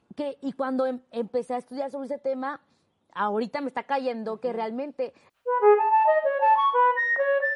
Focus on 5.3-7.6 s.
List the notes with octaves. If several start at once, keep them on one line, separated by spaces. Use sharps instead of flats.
B4
G#4
A5
A5
D#5
C#5
A5
C#6
B4
A#6
C#5
A6